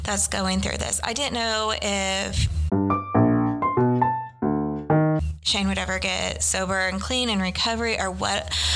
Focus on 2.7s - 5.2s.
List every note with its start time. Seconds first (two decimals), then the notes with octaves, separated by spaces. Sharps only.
2.72 G2
2.90 D6
3.15 A#1
3.62 C6
3.77 B2
4.02 A5
4.42 D2
4.90 D#3